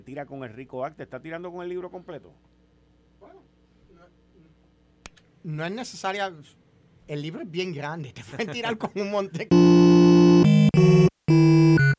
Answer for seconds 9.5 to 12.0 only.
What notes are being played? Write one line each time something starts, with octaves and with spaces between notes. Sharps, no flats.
F3 D4 F4
D#3 G#3
D#3 F3 F#4
D#3 E4
C#3 F#6